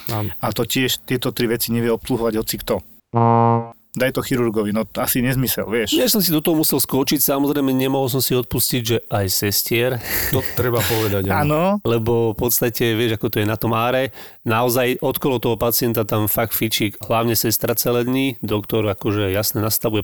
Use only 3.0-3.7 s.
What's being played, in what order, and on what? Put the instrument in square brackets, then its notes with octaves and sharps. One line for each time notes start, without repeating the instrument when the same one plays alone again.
[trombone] A#2